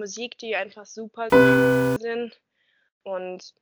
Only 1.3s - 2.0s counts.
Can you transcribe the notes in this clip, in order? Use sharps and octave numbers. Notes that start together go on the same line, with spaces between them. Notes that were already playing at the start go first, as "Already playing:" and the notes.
C3 B4